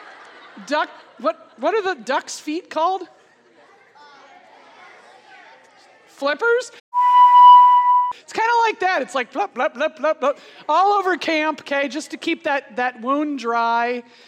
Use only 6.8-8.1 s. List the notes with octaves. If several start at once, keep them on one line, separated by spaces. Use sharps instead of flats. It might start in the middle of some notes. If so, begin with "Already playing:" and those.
B5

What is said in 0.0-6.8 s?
duck what, what are the duck's feet called? Flippers?